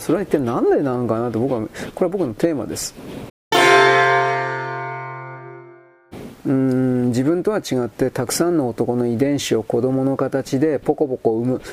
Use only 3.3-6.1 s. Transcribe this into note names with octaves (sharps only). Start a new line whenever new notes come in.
C3 F4 A4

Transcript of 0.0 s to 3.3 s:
それは一体何でなのかなと僕はこれは僕のテーマです。